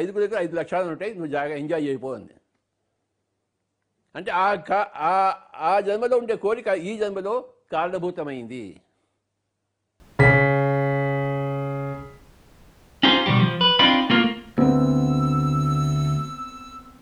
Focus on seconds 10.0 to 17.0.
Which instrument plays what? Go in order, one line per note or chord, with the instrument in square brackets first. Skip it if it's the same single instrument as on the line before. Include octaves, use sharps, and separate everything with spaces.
[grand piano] C#3 B6
[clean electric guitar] C#4 D#4 F4 G4 G#4 C5
B2 D#3 G3 G4
F3
B4
C4 D4 D#4 F4 G5 B5
A3 A#3 F4 A#4
[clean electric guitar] D2 [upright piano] B3 C4 [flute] E6